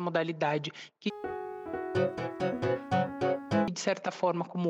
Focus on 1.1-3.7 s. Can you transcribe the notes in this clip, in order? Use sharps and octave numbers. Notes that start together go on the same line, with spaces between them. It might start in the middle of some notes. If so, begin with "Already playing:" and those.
Already playing: G#4
F#4
G#4
E4
F#4
C#3 F#3
B2 E3 E4
C#3 F#3
B3
B2 E3 C#4
C#3 F#3
C#4
C#3 F#3
E3 G#3 E4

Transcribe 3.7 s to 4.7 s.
de certa forma, como